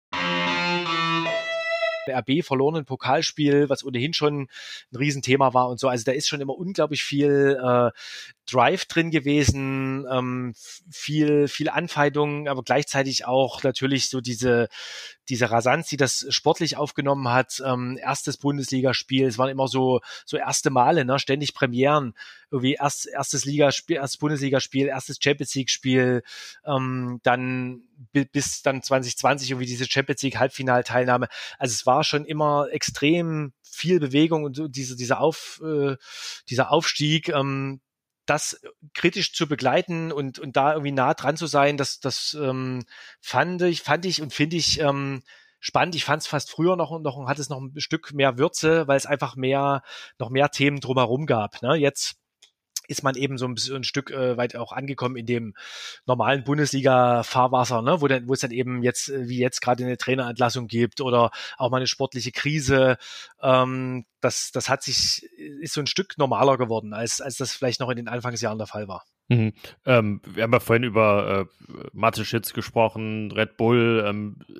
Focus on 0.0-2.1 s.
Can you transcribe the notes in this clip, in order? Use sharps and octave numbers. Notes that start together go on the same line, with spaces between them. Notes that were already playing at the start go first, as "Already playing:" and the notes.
F2
F3
E3
E5